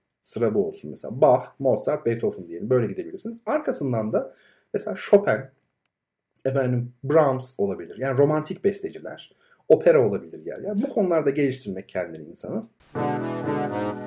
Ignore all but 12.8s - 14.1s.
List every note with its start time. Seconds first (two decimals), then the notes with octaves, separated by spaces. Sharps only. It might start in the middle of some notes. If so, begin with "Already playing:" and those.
12.95 B2 D3 G#3 D4
13.19 E3
13.43 B2 D3 G#3 D4
13.68 G#2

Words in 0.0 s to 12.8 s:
Sıra bu olsun mesela. Bach, Mozart, Beethoven diyelim. Böyle gidebilirsiniz. Arkasından da mesela Chopin, efendim Brahms olabilir. Yani romantik besteciler. Opera olabilir yani. yani bu konularda geliştirmek kendini insanı